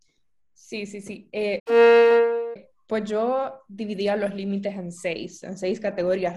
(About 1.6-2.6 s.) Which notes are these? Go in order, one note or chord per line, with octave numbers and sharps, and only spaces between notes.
A#3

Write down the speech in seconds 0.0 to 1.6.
Sí, sí, sí.